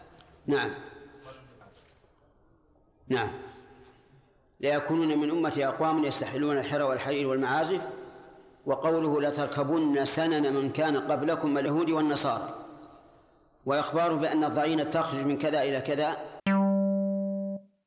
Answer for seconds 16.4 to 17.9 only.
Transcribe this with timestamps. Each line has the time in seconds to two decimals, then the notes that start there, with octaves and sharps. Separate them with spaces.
16.46 G3